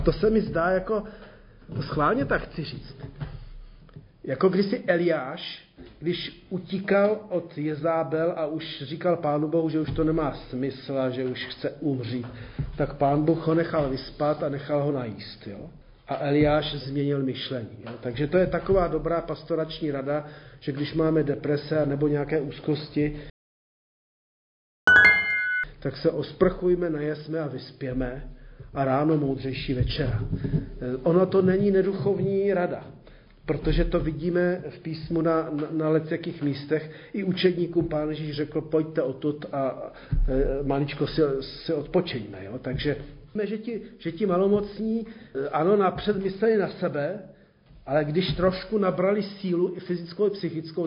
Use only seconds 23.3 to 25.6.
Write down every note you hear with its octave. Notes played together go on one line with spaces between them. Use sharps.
F#6
G#6
C7